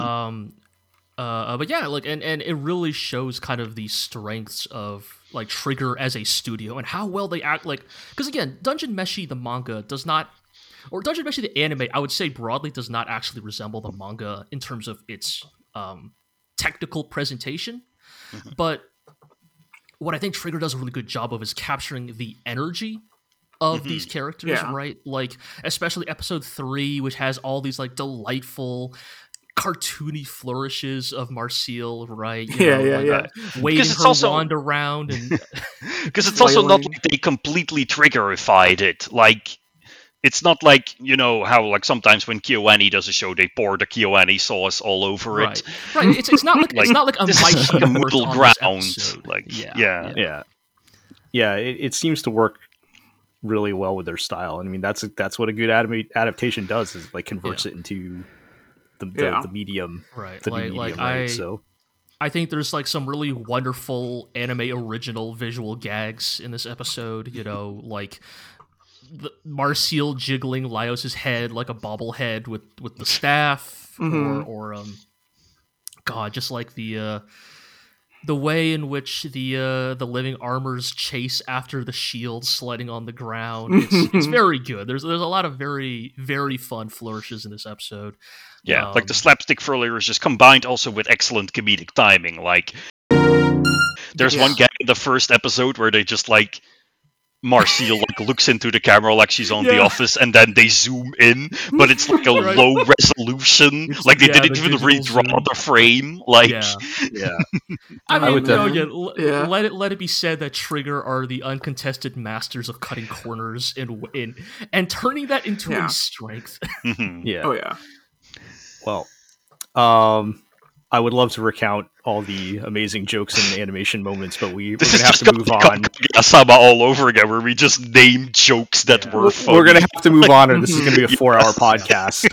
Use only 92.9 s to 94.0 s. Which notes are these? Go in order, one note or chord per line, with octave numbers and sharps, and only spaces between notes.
F2 D3 F3 A#4
F6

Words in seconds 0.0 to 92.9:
um uh but yeah like and and it really shows kind of the strengths of like trigger as a studio and how well they act like because again dungeon meshi the manga does not or dungeon meshi the anime i would say broadly does not actually resemble the manga in terms of its um technical presentation but what i think trigger does a really good job of is capturing the energy of these characters Yeah. right like especially episode three which has all these like delightful cartoony flourishes of Marcille, right? You Yeah, know, yeah, like, yeah. uh, waving it's her also- wand around and Because it's also not like they completely triggerified it. Like it's not like you know how like sometimes when KyoAni does a show they pour the KyoAni sauce all over right, it. right. It's, it's not like, Like, it's not like a This is like a worth middle on this ground. Like yeah, yeah. yeah yeah it, it seems to work really well with their style And i mean that's that's what a good adami- adaptation does is like converts it into the, the, Yeah. the medium right. the Like, medium like right I, so I think there's like some really wonderful anime original visual gags in this episode. You know, like the Marcille jiggling Laios's head like a bobblehead with with the staff, Mhm. or or um, God, just like the uh, the way in which the uh, the living armors chase after the shield sliding on the ground. It's, it's very good. There's there's a lot of very very fun flourishes in this episode. Yeah, like the Um, slapstick thriller is just combined also with excellent comedic timing. Like